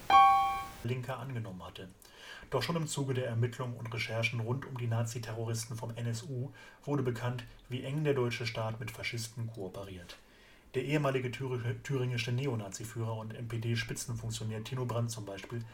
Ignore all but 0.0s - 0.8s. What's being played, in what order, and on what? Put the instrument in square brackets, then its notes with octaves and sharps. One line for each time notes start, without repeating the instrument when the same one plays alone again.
[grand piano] G5 C#6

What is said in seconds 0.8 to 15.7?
Linker angenommen hatte. Doch schon im Zuge der Ermittlungen und Recherchen rund um die Naziterroristen vom NSU wurde bekannt, wie eng der deutsche Staat mit Faschisten kooperiert. Der ehemalige thüringische Neonazi-Führer und NPD-Spitzenfunktionär Tino Brandt zum Beispiel